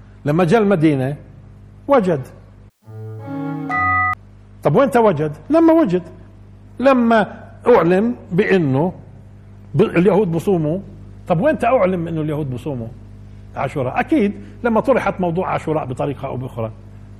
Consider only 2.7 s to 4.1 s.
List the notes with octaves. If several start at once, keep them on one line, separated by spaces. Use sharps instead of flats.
A2
D#3 C#4
F#2 F#5 D#6 B6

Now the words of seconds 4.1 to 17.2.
طب وين وجد؟ لما وجد. لما اعلن بأنه اليهود بصوموا. طب وين أعلم انه اليهود بصوموا؟ عاشوراء. أكيد لما طرحت موضوع عاشوراء بطريقة أو بأخرى.